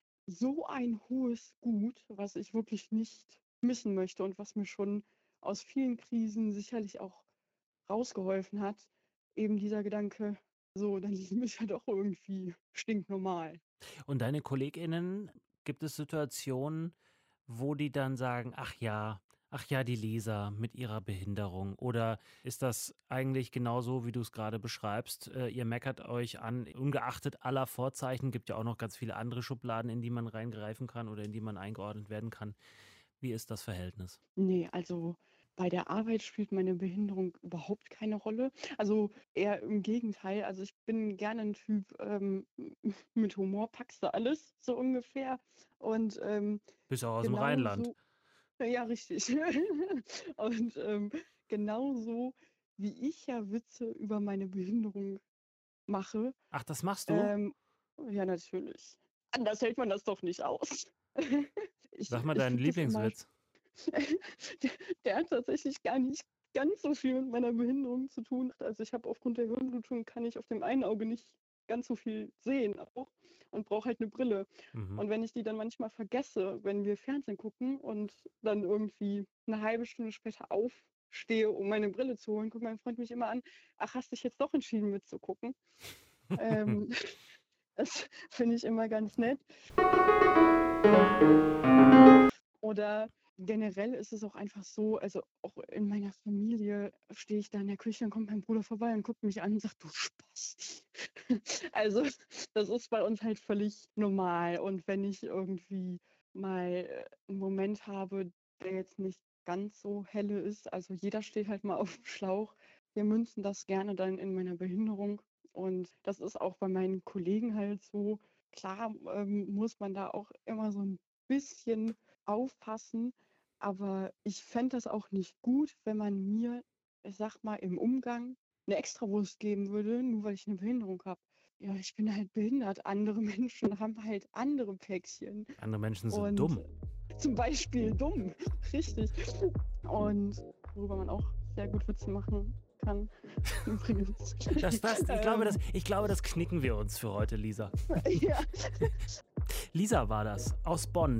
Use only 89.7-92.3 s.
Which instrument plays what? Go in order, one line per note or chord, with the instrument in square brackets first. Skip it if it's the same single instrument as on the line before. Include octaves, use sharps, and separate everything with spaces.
[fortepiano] F#4
F#4
G#4
F#4
E4
G#3
F#3
D#3
C3
C#3
C4
G#4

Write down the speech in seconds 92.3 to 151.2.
Oder generell ist es auch einfach so, also auch in meiner Familie stehe ich da in der Küche, dann kommt mein Bruder vorbei und guckt mich an und sagt, du Spasti. Also das ist bei uns halt völlig normal. Und wenn ich irgendwie mal äh, einen Moment habe, der jetzt nicht ganz so helle ist, also jeder steht halt mal auf dem Schlauch, wir münzen das gerne dann in meiner Behinderung. Und das ist auch bei meinen Kollegen halt so. Klar ähm, muss man da auch immer so ein bisschen aufpassen, aber ich fände das auch nicht gut, wenn man mir, ich sag mal, im Umgang eine Extrawurst geben würde, nur weil ich eine Behinderung habe. Ja, ich bin halt behindert. Andere Menschen haben halt andere Päckchen. Andere Menschen sind Und dumm. Zum Beispiel dumm. Richtig. Und worüber man auch sehr gut Witze machen kann. Übrigens. Das, das, ich, glaube, das, Ähm, ich glaube, das knicken wir uns für heute, Lisa. ja. Lisa war das aus Bonn.